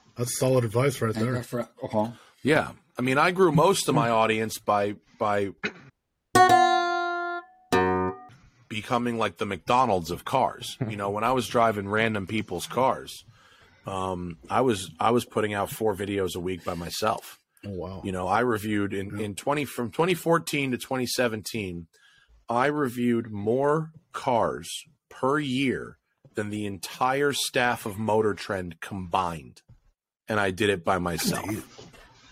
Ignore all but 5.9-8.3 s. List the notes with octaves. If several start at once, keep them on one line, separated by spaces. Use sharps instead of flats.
F#4
F4
F#2